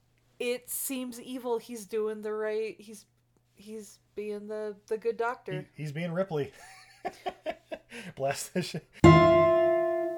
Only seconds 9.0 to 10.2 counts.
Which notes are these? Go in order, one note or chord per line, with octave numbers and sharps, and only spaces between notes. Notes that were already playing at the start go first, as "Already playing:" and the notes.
F4 E5